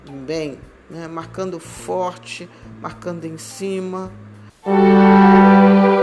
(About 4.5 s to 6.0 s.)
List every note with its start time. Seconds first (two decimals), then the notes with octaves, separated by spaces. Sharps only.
4.67 G3 F#4 A4
5.43 G4 B4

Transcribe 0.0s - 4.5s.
bem, né? marcando forte, marcando em cima,